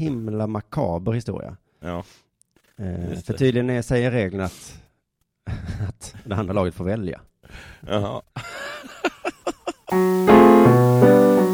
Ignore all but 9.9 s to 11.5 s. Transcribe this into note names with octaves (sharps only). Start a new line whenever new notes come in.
F#3
A3 C4 F4 G#4
B2
G3 B3 D4
F#3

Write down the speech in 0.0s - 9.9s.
himla makaber historia. Ja. Eh, för tydligen är- säger reglerna att, att det andra laget får välja. Jaha.